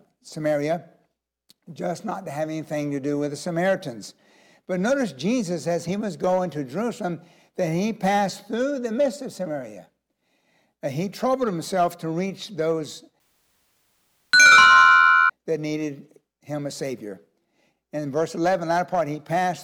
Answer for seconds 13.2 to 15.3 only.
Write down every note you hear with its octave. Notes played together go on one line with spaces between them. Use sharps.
F#6
D7
F6
E6
C6